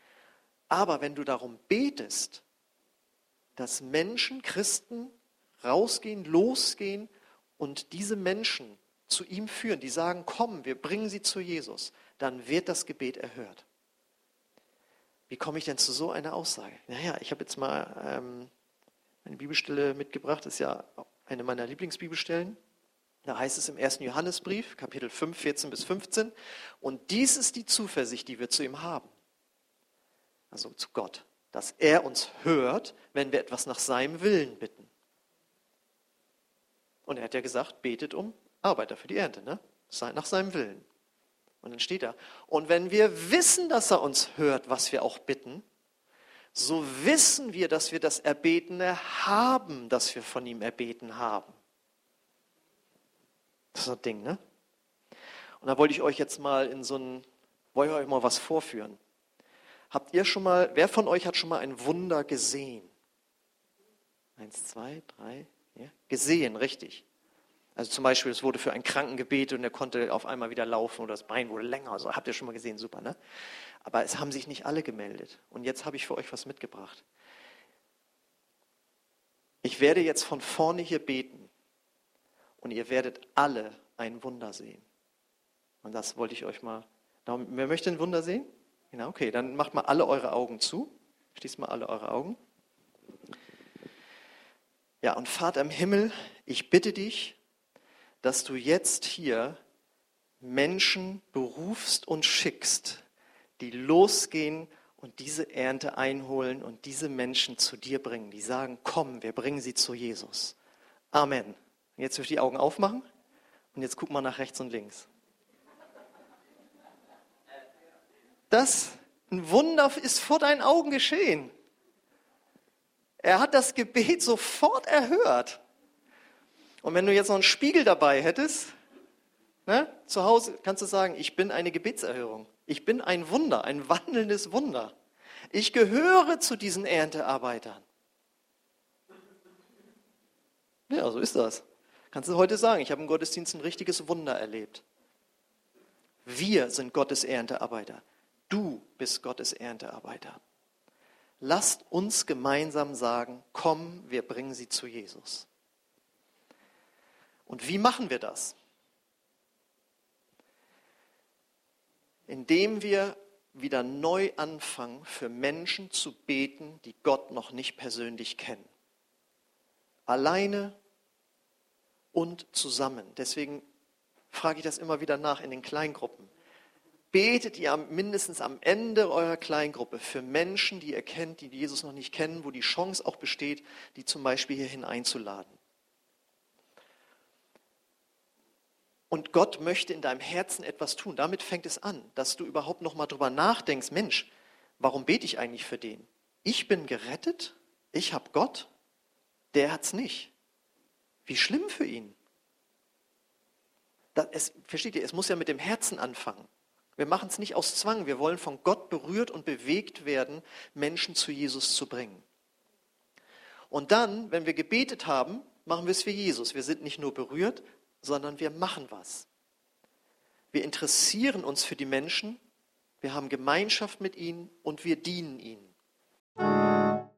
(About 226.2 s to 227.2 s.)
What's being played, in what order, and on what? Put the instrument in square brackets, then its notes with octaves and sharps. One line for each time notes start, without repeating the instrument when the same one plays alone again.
[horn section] A2 D3 G#3 F#4 G#4 A4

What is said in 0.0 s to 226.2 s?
Aber wenn du darum betest, dass Menschen, Christen rausgehen, losgehen und diese Menschen zu ihm führen, die sagen, komm, wir bringen sie zu Jesus, dann wird das Gebet erhört. Wie komme ich denn zu so einer Aussage? Naja, ich habe jetzt mal ähm, eine Bibelstelle mitgebracht, das ist ja eine meiner Lieblingsbibelstellen. Da heißt es im ersten Johannesbrief, Kapitel 5, 14 bis 15, und dies ist die Zuversicht, die wir zu ihm haben. Also zu Gott, dass er uns hört, wenn wir etwas nach seinem Willen bitten. Und er hat ja gesagt, betet um Arbeiter für die Ernte, ne? Nach seinem Willen. Und dann steht da, und wenn wir wissen, dass er uns hört, was wir auch bitten, so wissen wir, dass wir das Erbetene haben, das wir von ihm erbeten haben. Das ist ein Ding, ne? Und da wollte ich euch jetzt mal in so ein, wollte ich euch mal was vorführen. Habt ihr schon mal, wer von euch hat schon mal ein Wunder gesehen? Eins, zwei, drei, ja? Gesehen, richtig. Also zum Beispiel, es wurde für einen Kranken gebetet und er konnte auf einmal wieder laufen oder das Bein wurde länger. Also habt ihr schon mal gesehen, super, ne? Aber es haben sich nicht alle gemeldet. Und jetzt habe ich für euch was mitgebracht. Ich werde jetzt von vorne hier beten und ihr werdet alle ein Wunder sehen. Und das wollte ich euch mal. Wer möchte ein Wunder sehen? Genau, okay, dann macht mal alle eure Augen zu. Schließt mal alle eure Augen. Ja, und Vater im Himmel, ich bitte dich, dass du jetzt hier Menschen berufst und schickst, die losgehen und diese Ernte einholen und diese Menschen zu dir bringen, die sagen, komm, wir bringen sie zu Jesus. Amen. Jetzt dürft ihr die Augen aufmachen und jetzt guck mal nach rechts und links. Das, ein Wunder ist vor deinen Augen geschehen. Er hat das Gebet sofort erhört. Und wenn du jetzt noch einen Spiegel dabei hättest, ne, zu Hause kannst du sagen, ich bin eine Gebetserhörung. Ich bin ein Wunder, ein wandelndes Wunder. Ich gehöre zu diesen Erntearbeitern. Ja, so ist das. Kannst du heute sagen, ich habe im Gottesdienst ein richtiges Wunder erlebt. Wir sind Gottes Erntearbeiter. Du bist Gottes Erntearbeiter. Lasst uns gemeinsam sagen, komm, wir bringen sie zu Jesus. Und wie machen wir das? Indem wir wieder neu anfangen, für Menschen zu beten, die Gott noch nicht persönlich kennen. Alleine und zusammen. Deswegen frage ich das immer wieder nach in den Kleingruppen. Betet ihr mindestens am Ende eurer Kleingruppe für Menschen, die ihr kennt, die Jesus noch nicht kennen, wo die Chance auch besteht, die zum Beispiel hierhin einzuladen. Und Gott möchte in deinem Herzen etwas tun. Damit fängt es an, dass du überhaupt noch mal drüber nachdenkst, Mensch, warum bete ich eigentlich für den? Ich bin gerettet, ich habe Gott, der hat's nicht. Wie schlimm für ihn. Das, es, versteht ihr, es muss ja mit dem Herzen anfangen. Wir machen es nicht aus Zwang. Wir wollen von Gott berührt und bewegt werden, Menschen zu Jesus zu bringen. Und dann, wenn wir gebetet haben, machen wir es für Jesus. Wir sind nicht nur berührt, sondern wir machen was. Wir interessieren uns für die Menschen, wir haben Gemeinschaft mit ihnen und wir dienen ihnen.